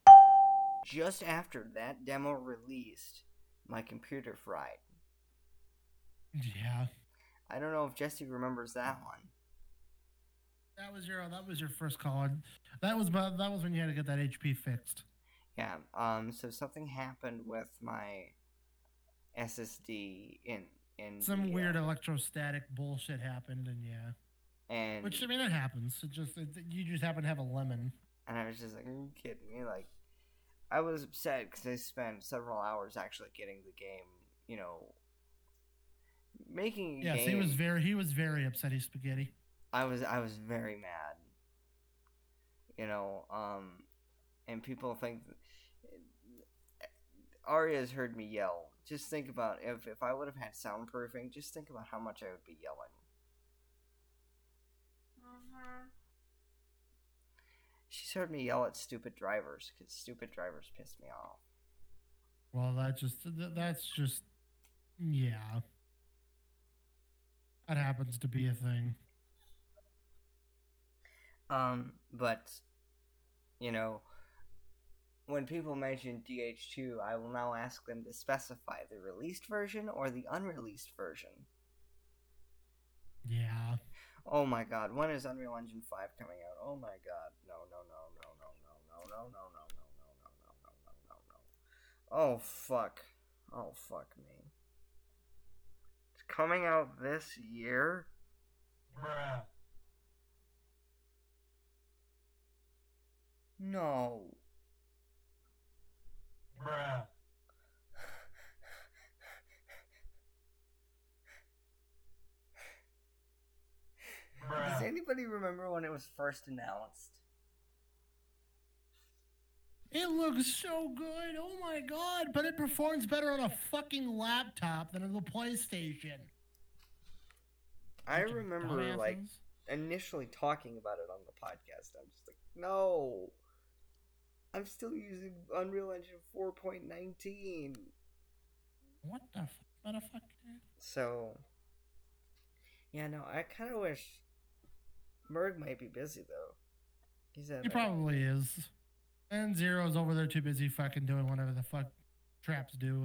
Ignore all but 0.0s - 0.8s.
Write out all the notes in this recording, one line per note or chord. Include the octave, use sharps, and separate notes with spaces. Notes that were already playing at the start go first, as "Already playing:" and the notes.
G5